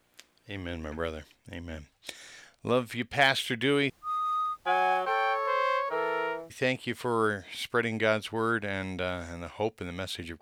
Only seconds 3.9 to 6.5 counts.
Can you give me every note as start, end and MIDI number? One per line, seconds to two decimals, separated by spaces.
4.04 4.52 87
4.66 5.06 54
4.66 5.05 78
4.66 4.98 80
5.07 5.61 69
5.07 5.87 73
5.07 5.34 79
5.47 5.81 72
5.91 6.43 52
5.91 6.28 69
5.91 6.37 70